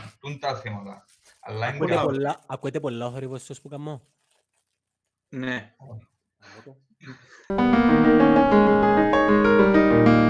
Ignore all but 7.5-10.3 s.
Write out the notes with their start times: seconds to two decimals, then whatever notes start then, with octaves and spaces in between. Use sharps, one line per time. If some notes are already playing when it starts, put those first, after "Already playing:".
Already playing: G3
7.58 B3
7.73 A#3
7.89 D#3
8.04 D#3
8.20 C#4
8.36 C#4
8.51 G#3
8.67 G#3
8.83 G#4
8.97 D#4
9.13 C#5
9.28 G#3
9.44 A#4
9.59 G3
9.74 D#4
9.90 A#2
10.06 A#3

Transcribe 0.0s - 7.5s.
τούν τα θέματα. Αλλά είναι Ακούτε πολλά- πολλά, ακούτε πολλά ο θόρυβος σας που κάνω. Ναι.